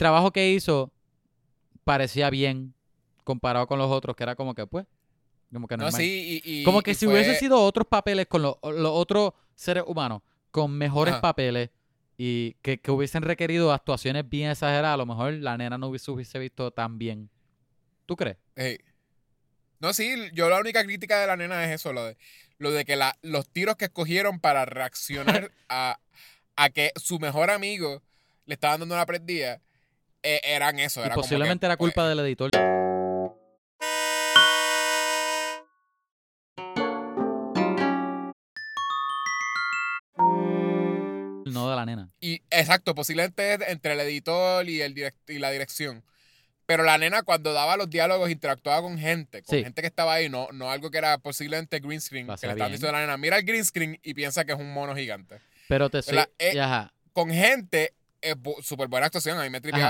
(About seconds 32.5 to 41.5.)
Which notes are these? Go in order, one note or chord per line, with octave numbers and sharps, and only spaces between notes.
F#2
D#4 B4
C#6 F#6 G7
F#3
A#3 D4 A4 C#5 F#5
A3 C4 G4
F#3 G3 D#4 F4 A5
C#4 G4
A6
C#6
D#6
G7
B6
C7
F6
E7
F3 G3 D4 A#5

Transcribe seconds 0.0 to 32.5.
trabajo que hizo parecía bien comparado con los otros, que era como que pues, como que No, sí, y, y- como que y si fue- hubiese sido otros papeles con los, los otros seres humanos, con mejores Ajá. papeles y que, que hubiesen requerido actuaciones bien exageradas, a lo mejor la nena no hubiese, hubiese visto tan bien. ¿Tú crees? No, sí, yo la única crítica de la nena es eso, lo de, lo de que la, los tiros que escogieron para reaccionar a, a que su mejor amigo le estaban dando una prendida, eh, eran eso. Era posiblemente que, era pues, culpa del editor,